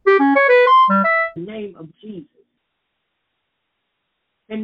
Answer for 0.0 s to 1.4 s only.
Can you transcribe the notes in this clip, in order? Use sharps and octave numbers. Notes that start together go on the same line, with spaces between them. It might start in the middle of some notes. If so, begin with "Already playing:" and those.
G4
C#4
C#5
B4
C6
G3
E5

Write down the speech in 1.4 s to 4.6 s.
name of Jesus. And